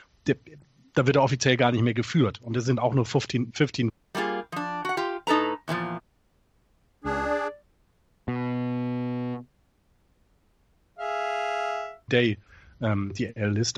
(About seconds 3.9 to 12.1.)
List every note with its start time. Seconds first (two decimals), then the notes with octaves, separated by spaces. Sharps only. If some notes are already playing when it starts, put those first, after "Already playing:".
4.15 G3 A3 A#3 F4 G#4
4.52 F3 D4
4.85 F#4 F#5
4.97 F4 G4
5.27 A2 D#4 A4 B4 A#5
5.68 E2 A#2 D#3 F3
7.04 C#2 D4 G#4
7.25 D5
8.28 B2
10.99 G#4 E5 F5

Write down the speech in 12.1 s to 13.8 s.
Day ähm, die L-List.